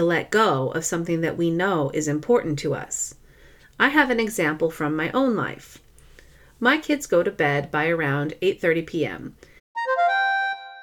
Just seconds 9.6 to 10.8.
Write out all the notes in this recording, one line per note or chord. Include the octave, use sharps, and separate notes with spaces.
A#5
C5
F5
G5